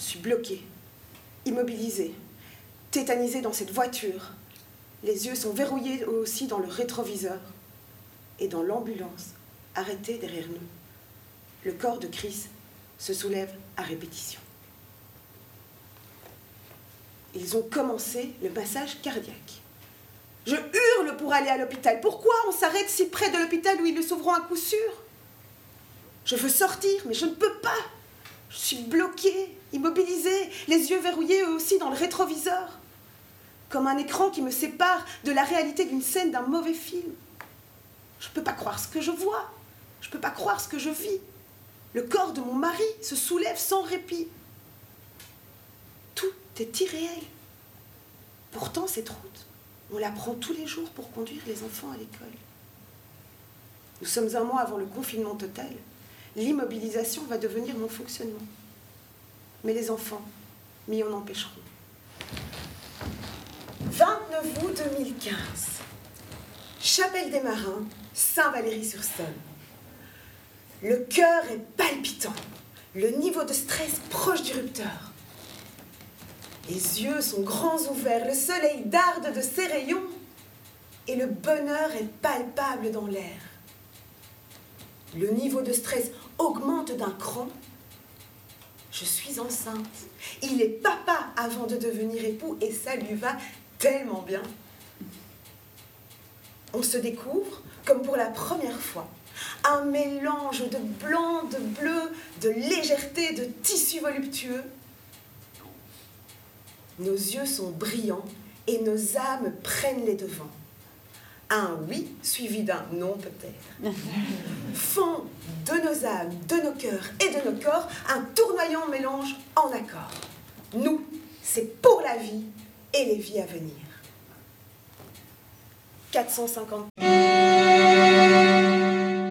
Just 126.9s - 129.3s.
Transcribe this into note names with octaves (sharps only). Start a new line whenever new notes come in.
G3 F#4